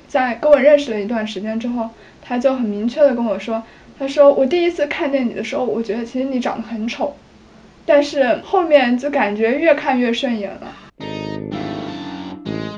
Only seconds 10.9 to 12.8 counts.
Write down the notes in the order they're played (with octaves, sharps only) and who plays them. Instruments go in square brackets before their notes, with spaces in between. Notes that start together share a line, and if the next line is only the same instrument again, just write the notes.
[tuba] G#1 [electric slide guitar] D4 A4 [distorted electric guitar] D#4
[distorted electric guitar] G3 A3 [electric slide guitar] D4 E4 F5
[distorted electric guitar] F#2 A5
[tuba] A1 [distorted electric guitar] G#3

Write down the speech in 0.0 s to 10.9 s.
在跟我认识了一段时间之后，他就很明确的跟我说，他说我第一次看见你的时候，我觉得其实你长得很丑，但是后面就感觉越看越顺眼了。